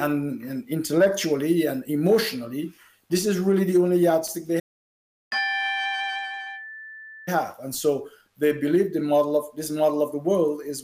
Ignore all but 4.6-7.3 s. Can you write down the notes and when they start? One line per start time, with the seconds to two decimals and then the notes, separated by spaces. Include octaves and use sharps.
5.32 G5 A6